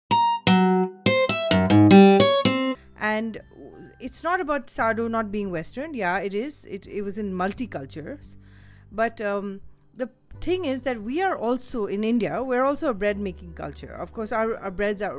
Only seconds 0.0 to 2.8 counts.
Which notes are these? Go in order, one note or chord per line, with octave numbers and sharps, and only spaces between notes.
A#5
F#3
C5
E5
F#2
G#2
G3
C#5
C4